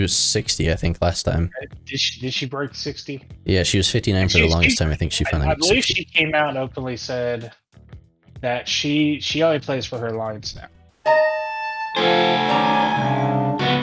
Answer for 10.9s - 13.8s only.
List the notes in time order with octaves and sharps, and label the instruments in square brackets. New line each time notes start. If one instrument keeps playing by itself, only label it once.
[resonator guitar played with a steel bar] D#5 A#5 [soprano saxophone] A5
[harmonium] F3 A4 [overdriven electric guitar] A3 C5 [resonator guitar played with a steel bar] F4 [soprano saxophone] G#5
[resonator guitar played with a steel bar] D#3 F#3 A#5 [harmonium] C#4 D5 A5
[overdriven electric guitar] C2 [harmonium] C#3 D4
[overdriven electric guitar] C#2 B3 [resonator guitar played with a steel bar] F#4 B4